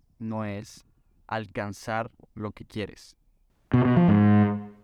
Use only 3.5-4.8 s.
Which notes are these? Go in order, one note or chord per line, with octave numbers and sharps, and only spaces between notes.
B2
B2
F3
G#2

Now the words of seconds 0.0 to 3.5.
no es alcanzar lo que quieres